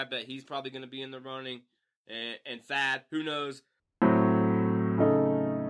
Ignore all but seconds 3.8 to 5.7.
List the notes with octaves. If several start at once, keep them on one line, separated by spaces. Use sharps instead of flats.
A2 F#3 C4 F#4
C#3 A3 D#4 A4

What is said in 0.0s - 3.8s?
I bet he's probably going to be in the running. And, and Thad, who knows?